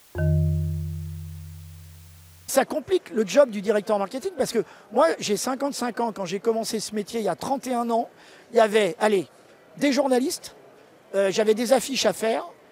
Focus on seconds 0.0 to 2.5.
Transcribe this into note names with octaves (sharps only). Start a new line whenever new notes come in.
F2 D#3